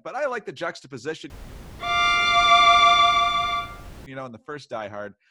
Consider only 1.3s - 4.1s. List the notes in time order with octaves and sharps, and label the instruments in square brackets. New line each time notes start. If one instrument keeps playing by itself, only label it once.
[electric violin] F5 D6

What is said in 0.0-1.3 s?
But I like the juxtaposition.